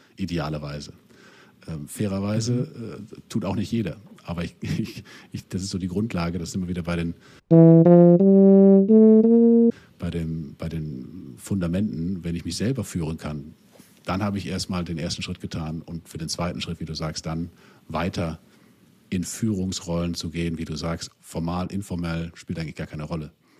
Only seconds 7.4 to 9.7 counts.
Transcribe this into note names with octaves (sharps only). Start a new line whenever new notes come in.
E3
F3
G3
A3
A#3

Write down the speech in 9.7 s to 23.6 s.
bei, dem, bei den Fundamenten, wenn ich mich selber führen kann, dann habe ich erstmal den ersten Schritt getan und für den zweiten Schritt, wie du sagst, dann weiter in Führungsrollen zu gehen, wie du sagst, formal, informell, spielt eigentlich gar keine Rolle.